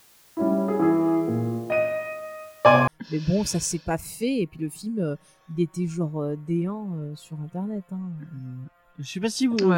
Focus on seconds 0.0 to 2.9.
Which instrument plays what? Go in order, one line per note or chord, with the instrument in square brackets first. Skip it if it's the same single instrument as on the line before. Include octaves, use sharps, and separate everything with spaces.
[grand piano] G3 C#4 E4
G#4
E3 G#4
A#2
D#5 D#7
[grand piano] C3 B3 D6 [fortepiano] D5 G#5 C6